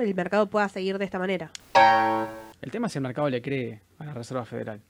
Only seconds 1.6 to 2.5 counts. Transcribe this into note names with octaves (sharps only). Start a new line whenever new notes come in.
A2 C#5 G5 A#5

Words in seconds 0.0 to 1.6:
El mercado pueda seguir de esta manera.